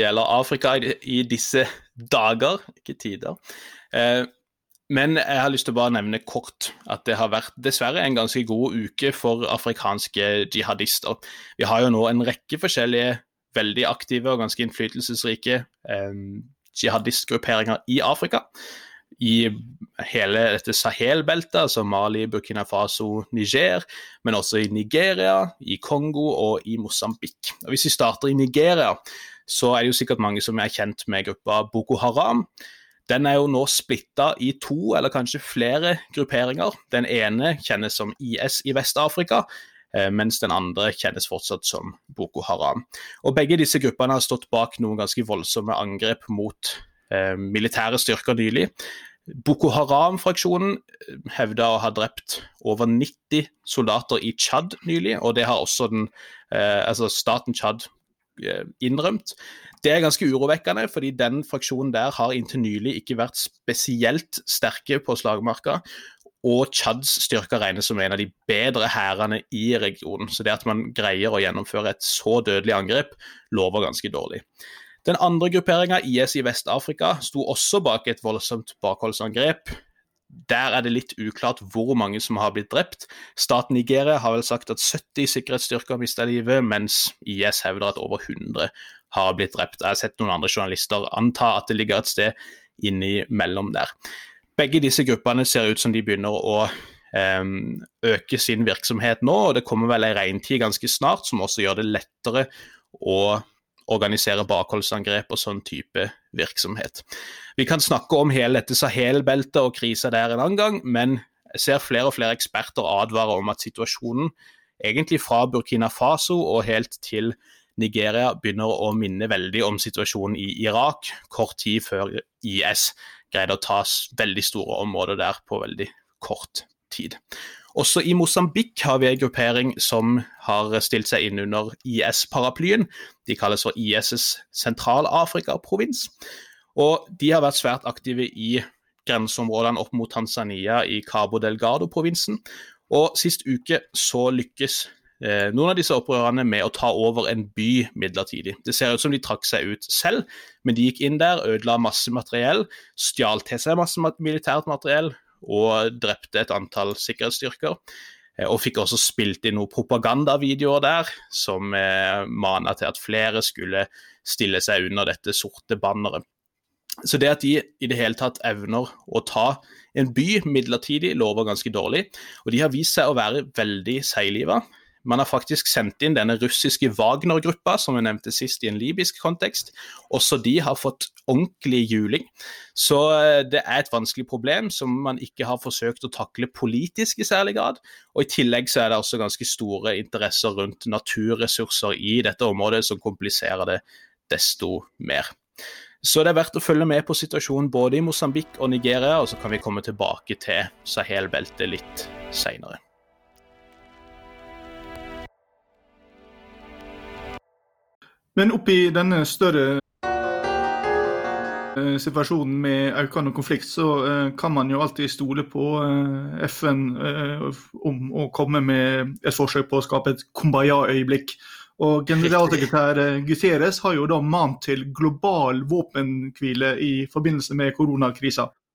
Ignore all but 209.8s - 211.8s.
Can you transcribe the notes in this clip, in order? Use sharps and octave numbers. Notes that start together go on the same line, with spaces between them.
A#2 F#4
F3
A#3 G4
D#4
A#2 G#4
F3
A#3 F#4
D#4